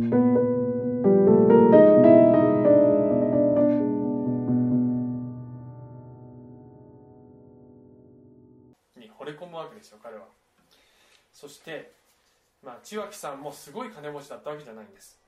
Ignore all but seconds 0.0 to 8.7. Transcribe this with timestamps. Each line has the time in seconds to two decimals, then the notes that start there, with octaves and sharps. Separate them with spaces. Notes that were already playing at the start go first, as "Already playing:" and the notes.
Already playing: A#2
0.12 A#2 B3 B4
0.35 B3 B4
0.59 A#2
0.81 B3
1.04 F3 G3 G4
1.27 A#2 A3 A4
1.50 F3 A#3 A#4
1.72 G#3 D#4 D#5
1.96 B2
2.04 E4 E5
2.19 G#3
2.34 D#4 D#5
2.42 G#3
2.65 G#3 D4 D5
2.88 G#3
3.10 B2 D5
3.22 D#5
3.32 B2 D4 D5
3.56 B3 D4 D5
3.80 G#3
4.02 B3
4.26 B2
4.48 B2
4.71 B2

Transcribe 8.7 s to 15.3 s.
に惚れ込むわけですよ彼は。そしてまあ千脇さんもすごい金持ちだったわけじゃないんです。